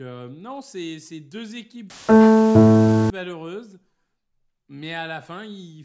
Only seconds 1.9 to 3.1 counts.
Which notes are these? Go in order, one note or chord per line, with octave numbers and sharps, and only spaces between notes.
A3
A2